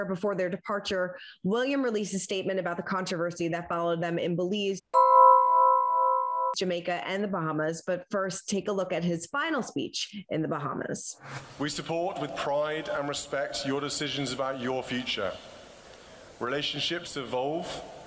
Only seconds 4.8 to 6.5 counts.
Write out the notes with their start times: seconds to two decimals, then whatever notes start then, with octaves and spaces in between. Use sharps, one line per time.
4.94 C5 E5 B5 C6 E6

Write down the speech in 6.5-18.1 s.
Jamaica, and the Bahamas. But first, take a look at his final speech in the Bahamas. We support with pride and respect your decisions about your future. Relationships evolve,